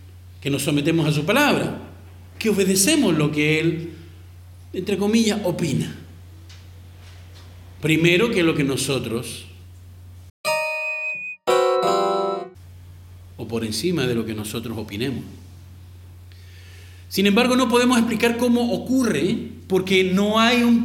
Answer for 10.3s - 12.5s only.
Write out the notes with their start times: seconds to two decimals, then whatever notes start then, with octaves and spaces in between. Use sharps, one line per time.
10.45 D5 D#5 A#5 D#7
11.48 C#4 F#4 B4 C5 G5 E6
11.83 F3 G3 C4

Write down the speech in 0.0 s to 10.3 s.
que nos sometemos a su palabra, que obedecemos lo que Él, entre comillas, opina. Primero que lo que nosotros,